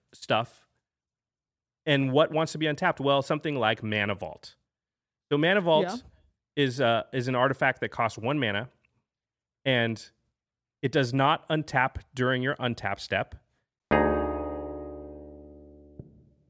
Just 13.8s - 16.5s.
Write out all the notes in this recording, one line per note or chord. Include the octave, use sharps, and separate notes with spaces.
D2 D#4 G#4 A#5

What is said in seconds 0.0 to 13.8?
stuff. And what wants to be untapped? Well, something like Mana Vault. So Mana Vault Yeah. is uh, is an artifact that costs one mana, and it does not untap during your untap step.